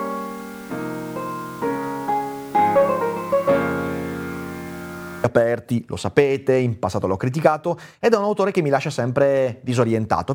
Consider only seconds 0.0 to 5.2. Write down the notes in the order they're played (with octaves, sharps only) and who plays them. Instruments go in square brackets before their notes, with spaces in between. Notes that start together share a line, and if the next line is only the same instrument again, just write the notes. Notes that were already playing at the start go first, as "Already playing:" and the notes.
Already playing: [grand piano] G3 A#3 C#4 [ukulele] C#5
[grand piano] C3 F3 A#3 D#4
[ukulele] C5
[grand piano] C#3 G#3 C#4 [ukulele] A#4
[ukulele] G#4
[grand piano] G#2 F3 C4 D#4 [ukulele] G#4
[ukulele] C#5
C5
A#4
C5
C#5
[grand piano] F2 C#3 F3 A#3 [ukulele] C#5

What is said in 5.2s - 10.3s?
aperti, lo sapete, in passato l'ho criticato, ed è un autore che mi lascia sempre disorientato.